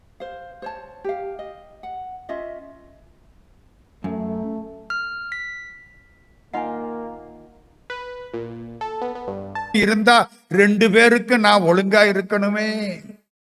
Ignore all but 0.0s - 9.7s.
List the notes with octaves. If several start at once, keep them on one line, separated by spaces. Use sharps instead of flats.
C5 F5
C5 C#5 A5
G4 F5
D#5
F#5
C#4 F4 D#5 E5
F#2 A3
F6
B6
D#3 A#3 F4 F5 F#5 G#5
B4
A#2
A4
B3
B3
G2
A5